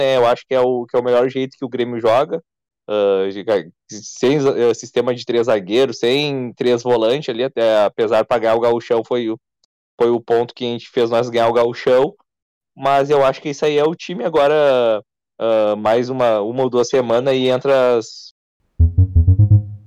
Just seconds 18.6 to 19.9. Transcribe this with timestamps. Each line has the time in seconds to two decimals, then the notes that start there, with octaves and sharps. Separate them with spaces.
18.79 E2
18.97 F#2
19.15 E2
19.27 F#2
19.39 G#2
19.50 G#2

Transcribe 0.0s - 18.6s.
né? Eu acho que é, o, que é o melhor jeito que o Grêmio joga. Uh, sem uh, sistema de três zagueiros, sem três volantes ali, até apesar de pagar o gauchão foi o, foi o ponto que a gente fez nós ganhar o gauchão, mas eu acho que isso aí é o time agora uh, mais uma, uma ou duas semanas e entra as,